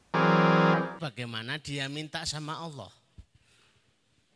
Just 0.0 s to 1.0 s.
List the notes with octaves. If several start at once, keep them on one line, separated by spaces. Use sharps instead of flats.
E3 F#3 C4 G#4 A#4 D5